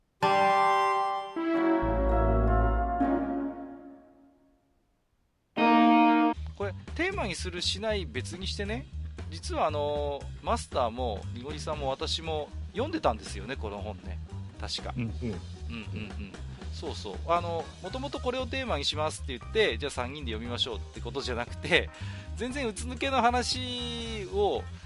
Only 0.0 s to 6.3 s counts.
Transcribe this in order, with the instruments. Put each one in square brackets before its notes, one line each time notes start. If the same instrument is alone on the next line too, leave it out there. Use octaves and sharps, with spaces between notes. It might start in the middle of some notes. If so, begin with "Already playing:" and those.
[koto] G3 [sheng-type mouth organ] G4 C6 [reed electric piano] A5
[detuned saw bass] E4
[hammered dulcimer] C#3 F#3 C#4
[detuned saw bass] A1
[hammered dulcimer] A#3 E5
F4
[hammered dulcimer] A#2 D#3 G#3 [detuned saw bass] C#4
[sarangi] A#3 [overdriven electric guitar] D#4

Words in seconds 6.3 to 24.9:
これテーマにするしない別にしてね実はあのーマスターもにごりさんも私も読んでたんですよねこの本ね。確か。うん。うん。うんうんうん。そうそう。あのもともとこれをテーマにしますって言ってじゃあ3人で読みましょうってことじゃなくて 全然うつ抜けの話を